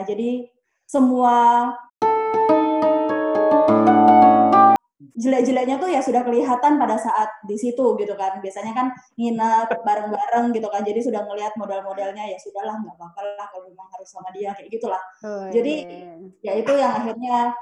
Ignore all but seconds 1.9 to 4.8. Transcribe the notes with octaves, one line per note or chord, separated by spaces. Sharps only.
A4
A4
D#4
D#4
C#5
G#4
D4
A2
F#5
F#5
C#4
G4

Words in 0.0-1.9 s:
Jadi semua